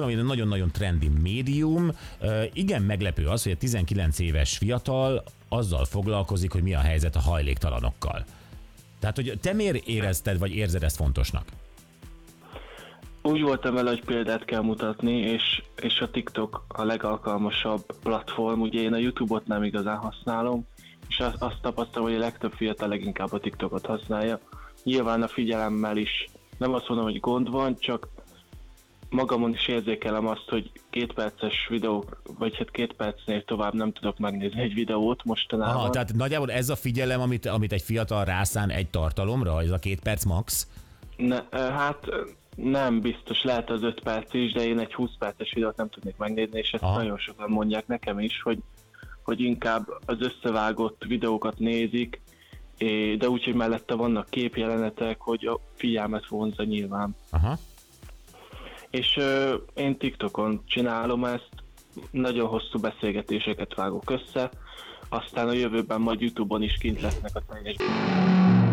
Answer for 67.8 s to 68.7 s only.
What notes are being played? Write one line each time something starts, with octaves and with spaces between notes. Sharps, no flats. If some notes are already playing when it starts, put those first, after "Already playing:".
Already playing: F#4 G#4
A3
F#3
F#3
A#2